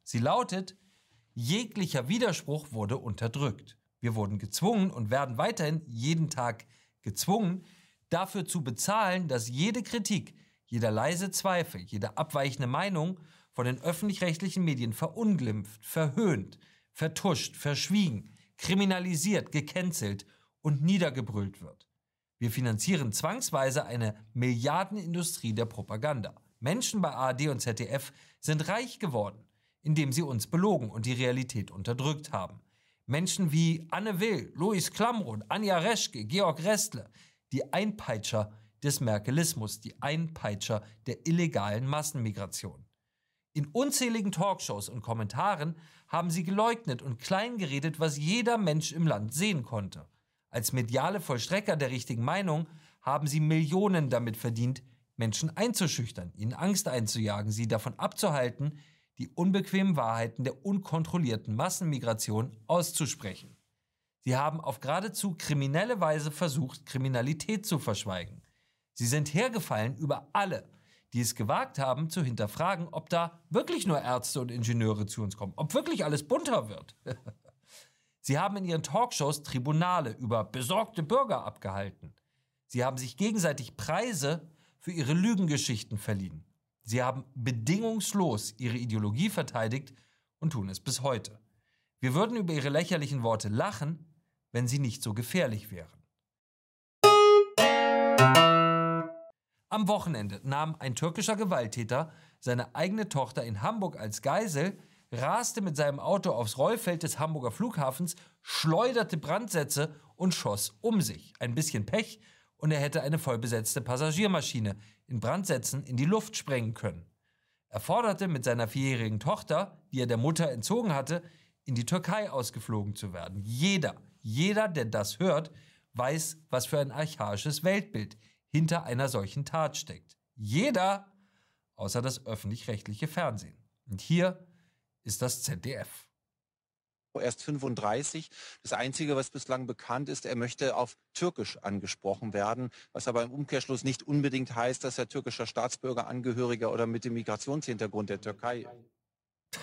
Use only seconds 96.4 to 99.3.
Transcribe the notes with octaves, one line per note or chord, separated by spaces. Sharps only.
G#4
A3 A#3 C#4
C3
E3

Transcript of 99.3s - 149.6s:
Am Wochenende nahm ein türkischer Gewalttäter seine eigene Tochter in Hamburg als Geisel, raste mit seinem Auto aufs Rollfeld des Hamburger Flughafens, schleuderte Brandsätze und schoss um sich. Ein bisschen Pech und er hätte eine vollbesetzte Passagiermaschine in Brandsätzen in die Luft sprengen können. Er forderte mit seiner vierjährigen Tochter, die er der Mutter entzogen hatte, in die Türkei ausgeflogen zu werden. Jeder, jeder, der das hört, weiß, was für ein archaisches Weltbild hinter einer solchen Tat steckt. Jeder, außer das öffentlich-rechtliche Fernsehen. Und hier ist das ZDF erst 35. Das Einzige, was bislang bekannt ist, er möchte auf Türkisch angesprochen werden, was aber im Umkehrschluss nicht unbedingt heißt, dass er türkischer Staatsbürger, Angehöriger oder mit dem Migrationshintergrund der Türkei